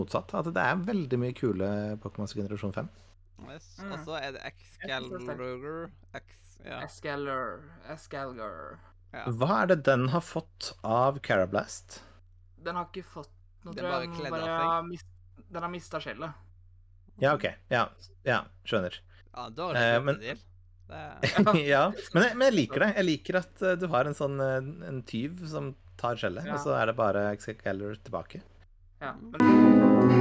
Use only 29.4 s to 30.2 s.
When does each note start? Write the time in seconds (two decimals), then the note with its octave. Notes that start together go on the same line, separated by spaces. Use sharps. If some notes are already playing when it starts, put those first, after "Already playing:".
Already playing: G#2 B3 B4
29.48 G#3
29.65 C4
29.82 C4
29.97 B2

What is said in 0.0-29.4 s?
motsatt. At det er veldig mye kule Pokémons i generasjon 5. Yes. Mm. Og så er det Excalibur X, ja. Ja. Hva er det den har fått av Carablast? Den har ikke fått noe, Den tror jeg. Den bare av har mis- Den har mista skjellet. Ja, OK. Ja, ja skjønner. ja dårlig Eh, men- en del. ja, men jeg, men jeg liker det. Jeg liker at eh, du har en sånn eh, en tyv som tar skjellet, Ja. og så er det bare Excalibur tilbake. Ja, men